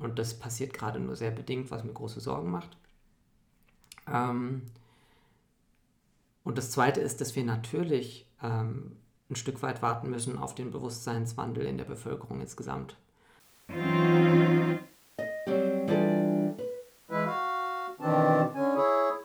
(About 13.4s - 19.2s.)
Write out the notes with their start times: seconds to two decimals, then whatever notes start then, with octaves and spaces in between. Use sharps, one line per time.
13.75 E3 F#3 C4 C#4 D#4 F4
15.19 D#5
15.47 F#3 G3 C4 G4
15.88 E3 G3 D4 F4 G#4 A4
16.58 B4
17.11 E3 G#3 E4 B4
17.26 F#4 F5
18.00 B2 D#3 E3 C4 D4 A5
18.55 D3 C#4 G#5
18.76 E4 G#4 C#5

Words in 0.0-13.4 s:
Und das passiert gerade nur sehr bedingt, was mir große Sorgen macht. Ähm, und das Zweite ist, dass wir natürlich ähm, ein Stück weit warten müssen auf den Bewusstseinswandel in der Bevölkerung insgesamt.